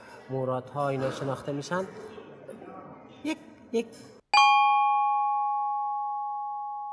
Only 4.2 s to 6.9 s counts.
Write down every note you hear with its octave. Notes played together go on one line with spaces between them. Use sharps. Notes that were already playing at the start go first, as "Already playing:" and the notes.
G#5 C#6